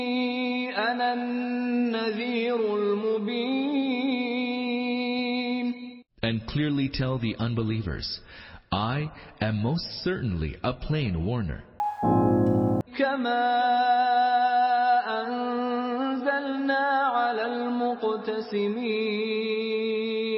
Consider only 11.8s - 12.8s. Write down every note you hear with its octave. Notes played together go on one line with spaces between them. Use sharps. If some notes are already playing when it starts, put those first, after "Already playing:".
Already playing: G#5
A#1 G#2 F3 C4